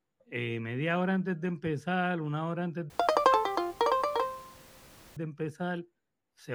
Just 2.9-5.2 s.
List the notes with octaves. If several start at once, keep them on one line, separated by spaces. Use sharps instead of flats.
F5
D#5
D5
C5
A4
G4
F4
A#4
D5
C5
D5
A#4
C5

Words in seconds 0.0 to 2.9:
Eh, media hora antes de empezar, una hora antes